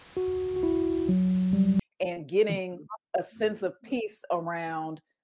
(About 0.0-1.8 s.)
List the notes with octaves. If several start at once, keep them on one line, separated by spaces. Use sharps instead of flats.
F#4
F#4
E4
F#3
G3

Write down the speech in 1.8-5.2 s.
and getting a sense of peace around